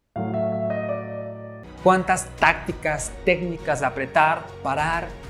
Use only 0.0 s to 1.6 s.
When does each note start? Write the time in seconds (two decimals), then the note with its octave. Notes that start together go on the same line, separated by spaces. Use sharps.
0.16 A2 F#3 A3 F5
0.34 E5
0.52 E5
0.70 D#5
0.89 D5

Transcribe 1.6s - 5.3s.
cuántas tácticas, técnicas de apretar, parar,